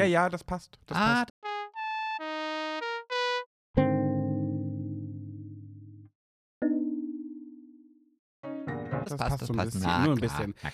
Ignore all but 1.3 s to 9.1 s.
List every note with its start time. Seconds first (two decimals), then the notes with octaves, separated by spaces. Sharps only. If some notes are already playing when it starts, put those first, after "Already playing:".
1.44 G#4
1.76 A5
2.19 D#4
2.81 A#4
3.10 B4
3.77 G#2 D3 D#3 C4
6.62 B3 D4 D#4
8.43 C#4 D#4
8.67 E2 G2 A#2 A#3 F#5 A#6
8.91 D#1 A#1 E2 A#2 C5